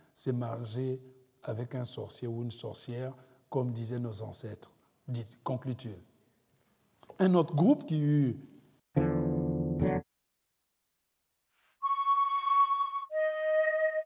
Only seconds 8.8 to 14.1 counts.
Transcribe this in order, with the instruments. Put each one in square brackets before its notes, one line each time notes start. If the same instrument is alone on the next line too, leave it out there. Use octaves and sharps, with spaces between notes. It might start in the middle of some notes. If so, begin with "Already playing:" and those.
[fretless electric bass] E2 D3 F3
F1 E2 D3 F#3
[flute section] C#6
D#5